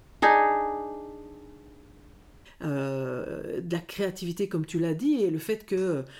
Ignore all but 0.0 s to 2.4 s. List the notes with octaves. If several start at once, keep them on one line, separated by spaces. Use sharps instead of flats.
D4 D#4 G#4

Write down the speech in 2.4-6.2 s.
euh, de la créativité, comme tu l'as dit, et le fait que